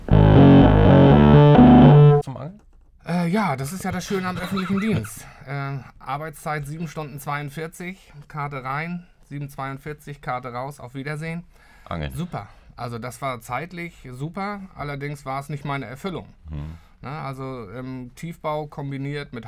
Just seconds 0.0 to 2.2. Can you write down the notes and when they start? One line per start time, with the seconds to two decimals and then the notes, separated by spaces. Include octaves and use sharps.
0.11 G#1
0.36 F#2 C#3
0.60 G#1
0.85 F#2 C#3
1.10 D2
1.33 D3
1.58 D2 B3
1.83 D3